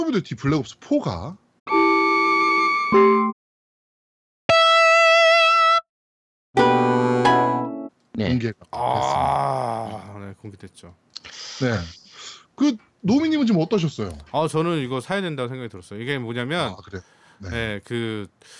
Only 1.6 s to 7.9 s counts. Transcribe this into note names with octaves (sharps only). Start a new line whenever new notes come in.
E4 G4 A5 D6 C#7
A3 G4 C6 E6 C7
E5
B2 A#3 D4 G4 A4 B4
B3 C#4 E4 E5 G#5 B5